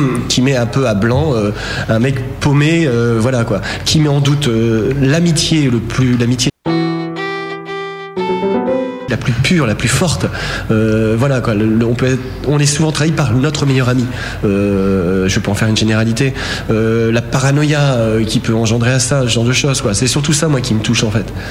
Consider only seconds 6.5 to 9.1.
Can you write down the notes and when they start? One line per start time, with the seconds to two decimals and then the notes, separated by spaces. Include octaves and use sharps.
6.66 E3 F#4
7.16 G4
7.66 G4
8.17 F#3 A4
8.29 F#3
8.42 G3
8.54 B3
8.67 C4 B4